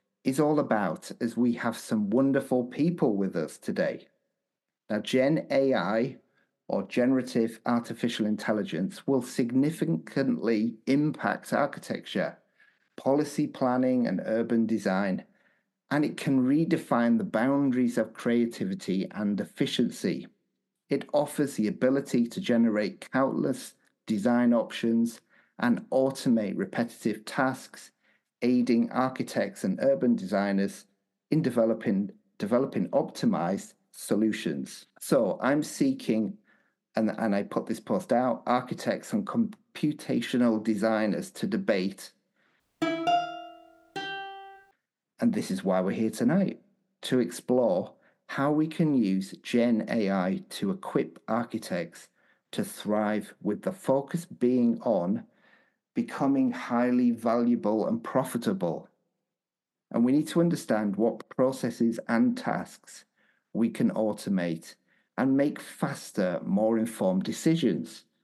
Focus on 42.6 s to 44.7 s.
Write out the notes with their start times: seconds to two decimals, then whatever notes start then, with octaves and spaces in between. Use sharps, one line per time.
42.82 E4
43.07 F5
43.96 G4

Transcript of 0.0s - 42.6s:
is all about as we have some wonderful people with us today. Now, Gen AI or generative artificial intelligence will significantly impact architecture, policy planning, and urban design, and it can redefine the boundaries of creativity and efficiency. It offers the ability to generate countless design options and automate repetitive tasks aiding architects and urban designers in developing developing optimized solutions. So I'm seeking, and, and I put this post out, architects and computational designers to debate.